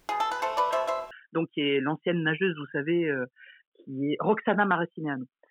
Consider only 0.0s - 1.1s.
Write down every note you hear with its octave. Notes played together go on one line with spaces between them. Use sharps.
B2 G#4
A4
B4
A3 A4 C5
B4 D5
B2 C5 E5
C5 E5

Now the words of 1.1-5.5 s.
donc qui est l'ancienne nageuse, vous savez, euh, qui est Roxana Maracineanu.